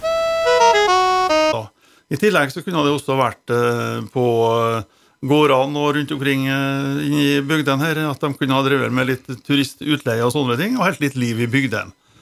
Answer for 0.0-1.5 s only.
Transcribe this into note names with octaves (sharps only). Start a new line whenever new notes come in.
E5
B4
A#4
G#4
F#4
D#4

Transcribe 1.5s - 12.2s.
da. I tillegg så kunne det også vært eh, på gårdene og rundt omkring i bygdene her, at de kunne ha drevet med litt turistutleie og sånne ting, og helt litt liv i bygdene.